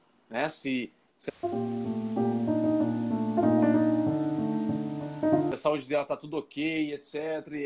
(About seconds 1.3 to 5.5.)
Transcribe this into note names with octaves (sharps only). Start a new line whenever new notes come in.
F4
A#2 G4
A3
A#2 G4
D4 D#4
D#4
A#2 D4
A3
F4
A#2 D#4
D4
D4 D#4
D3
A3
D3
D4
D#4
D3 F4